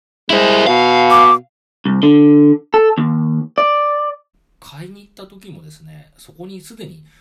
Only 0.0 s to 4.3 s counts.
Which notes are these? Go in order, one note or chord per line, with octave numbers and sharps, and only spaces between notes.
G#3 E4 C5
B2 F5
D6
C2
D3
A4
D#2
D5